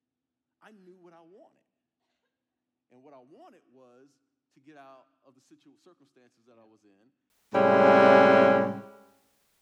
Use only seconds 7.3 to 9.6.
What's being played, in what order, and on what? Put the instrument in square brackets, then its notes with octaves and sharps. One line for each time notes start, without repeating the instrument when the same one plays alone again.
[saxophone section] A2 C3 G3 G#3 C#4